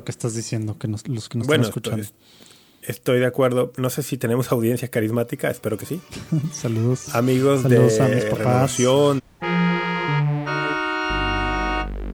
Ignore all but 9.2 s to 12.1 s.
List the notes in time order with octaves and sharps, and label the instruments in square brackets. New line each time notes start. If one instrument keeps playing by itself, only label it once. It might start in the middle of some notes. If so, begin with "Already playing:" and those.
[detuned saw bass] F3 [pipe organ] G#4 A#4
[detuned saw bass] D3
[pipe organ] D#4 F#4 F6
[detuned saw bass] G1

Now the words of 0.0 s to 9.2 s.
que estás diciendo, que los que nos están escuchando. Estoy, de acuerdo. No sé si tenemos audiencia carismática, espero que sí. Saludos. Amigos de Renovación,